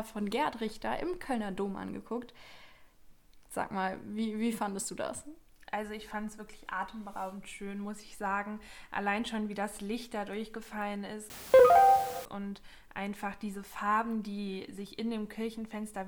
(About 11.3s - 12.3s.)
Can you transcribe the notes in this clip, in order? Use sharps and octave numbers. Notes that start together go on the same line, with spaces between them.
C5
B4
D#6
F5
G5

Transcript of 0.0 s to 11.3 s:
von Gerd Richter im Kölner Dom angeguckt. Sag mal, wie, wie fandest du das? Also ich fand es wirklich atemberaubend schön, muss ich sagen. Allein schon, wie das Licht da durchgefallen ist